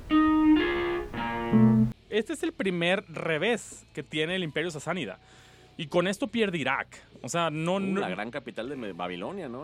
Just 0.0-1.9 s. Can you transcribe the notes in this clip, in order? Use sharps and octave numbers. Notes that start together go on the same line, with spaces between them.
D#4
F4 G#4
A#2 A#3
B2 A3